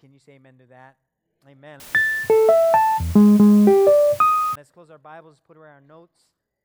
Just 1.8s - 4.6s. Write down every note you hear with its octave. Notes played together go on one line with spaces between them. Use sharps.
A6
A4
E5
A5
E2
G#3
G#3
G4
D5
D#6